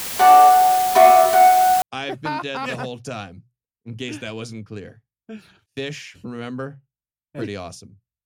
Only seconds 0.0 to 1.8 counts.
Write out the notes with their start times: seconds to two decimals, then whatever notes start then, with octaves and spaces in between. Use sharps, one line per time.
0.19 F#4 A4 D5 F#5
0.95 F#4 B4 D5 E5
1.33 F#5